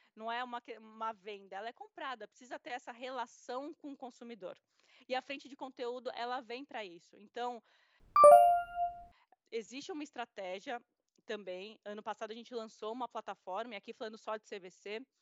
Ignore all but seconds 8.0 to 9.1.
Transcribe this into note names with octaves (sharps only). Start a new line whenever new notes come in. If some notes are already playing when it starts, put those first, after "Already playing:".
D6
D5
F5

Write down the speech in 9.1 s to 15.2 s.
existe uma estratégia também. Ano passado a gente lançou uma plataforma, e aqui falando só de CVC,